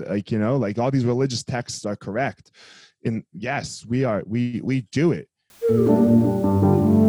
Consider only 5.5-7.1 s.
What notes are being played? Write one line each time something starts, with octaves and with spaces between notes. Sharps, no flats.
A#4
A#2 A4
G4
G3 A3 D4
A#3
A#2
G3 D4
G2
D3 G3 D4 F4
G2 A3